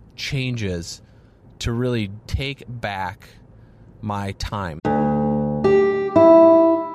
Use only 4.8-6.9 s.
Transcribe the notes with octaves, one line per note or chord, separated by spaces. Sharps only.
D2
G4
E4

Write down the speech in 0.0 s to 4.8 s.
changes to really take back my time.